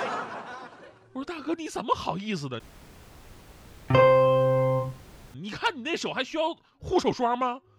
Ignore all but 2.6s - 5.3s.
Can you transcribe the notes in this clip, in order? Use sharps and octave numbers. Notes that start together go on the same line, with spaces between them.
C3 C5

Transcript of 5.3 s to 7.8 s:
你看你那手还需要护手霜吗？